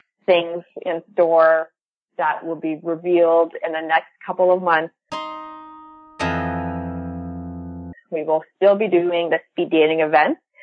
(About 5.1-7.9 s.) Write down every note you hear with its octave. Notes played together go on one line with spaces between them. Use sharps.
D#4 C6
F2 E3 F3 D#5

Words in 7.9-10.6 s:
We will still be doing the speed dating events,